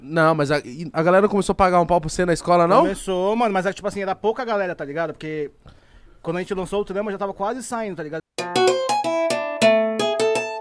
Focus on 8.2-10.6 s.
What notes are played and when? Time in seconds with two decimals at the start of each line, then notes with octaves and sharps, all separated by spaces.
8.38 F3
8.56 F#4
8.67 C5
8.89 G#5
9.04 E4
9.30 D4
9.62 A3
9.99 G#4
10.20 A4
10.35 A5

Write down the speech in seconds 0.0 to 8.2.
Não, mas a, a galera não começou a pagar um pau pra você na escola, não? Começou, mano, mas era tipo assim, era pouca galera, tá ligado? Porque quando a gente lançou o trama, eu já tava quase saindo, tá ligado?